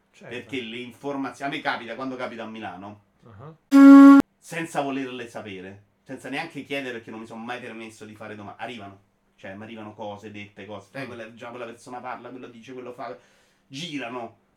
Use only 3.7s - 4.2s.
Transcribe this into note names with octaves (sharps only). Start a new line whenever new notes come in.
C#4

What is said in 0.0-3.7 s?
certo. Perché le informazioni, a me capita quando capita a Milano, Ah,